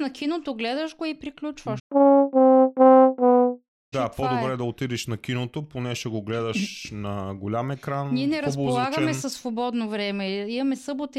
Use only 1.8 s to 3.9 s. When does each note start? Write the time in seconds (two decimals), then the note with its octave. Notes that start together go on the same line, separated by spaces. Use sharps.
1.93 C#4
2.35 C4
2.78 C4
3.19 B3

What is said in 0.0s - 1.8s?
на киното, гледаш го и приключваш.